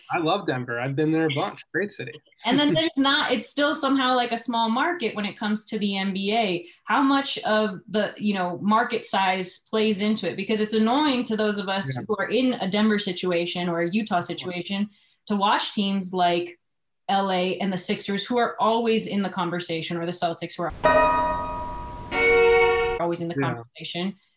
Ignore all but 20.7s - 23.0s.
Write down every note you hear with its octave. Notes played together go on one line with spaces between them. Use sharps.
F2 D#5
F#4 A#4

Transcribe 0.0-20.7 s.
I love Denver. I've been there a bunch. Great city. and then there's not, it's still somehow like a small market when it comes to the NBA. How much of the, you know, market size plays into it? Because it's annoying to those of us Yeah. who are in a Denver situation or a Utah situation to watch teams like LA and the Sixers, who are always in the conversation, or the Celtics, who are